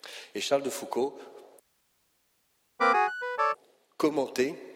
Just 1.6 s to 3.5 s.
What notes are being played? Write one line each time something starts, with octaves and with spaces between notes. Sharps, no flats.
A#3 C4 A#4 B4 B5 D6
F#4 G#4 G#5
F#6
B4
A4 C#5 D5 A5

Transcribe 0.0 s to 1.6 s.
Et Charles de Foucault